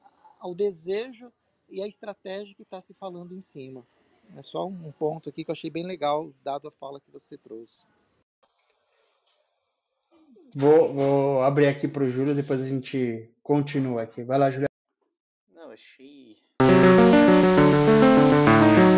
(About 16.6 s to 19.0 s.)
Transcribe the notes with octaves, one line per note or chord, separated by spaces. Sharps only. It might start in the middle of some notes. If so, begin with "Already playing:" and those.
Already playing: C3
F#3
F#3
A#3
D4
F#3
F#3
D3
D3
A3
C4
D3
D3
A2
D#4
F#3